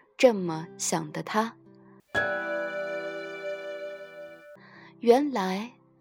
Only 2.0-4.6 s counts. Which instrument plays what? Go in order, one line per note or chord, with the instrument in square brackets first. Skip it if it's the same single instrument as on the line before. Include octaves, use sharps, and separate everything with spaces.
[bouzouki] E3 G3 B3 [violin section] D5 [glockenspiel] E6 F#6 [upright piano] G#6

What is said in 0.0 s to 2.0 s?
这么想的他，